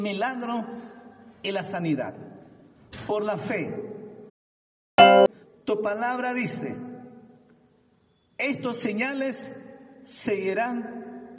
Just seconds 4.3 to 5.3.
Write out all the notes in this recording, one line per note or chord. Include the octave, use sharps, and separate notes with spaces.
G3 C4 F5 E7 F#7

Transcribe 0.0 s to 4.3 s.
milagro y la sanidad por la fe.